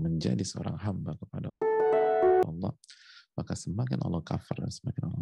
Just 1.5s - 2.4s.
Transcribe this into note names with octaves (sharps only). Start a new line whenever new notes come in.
A4
F#5
E5
F#4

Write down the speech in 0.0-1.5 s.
menjadi seorang hamba kepada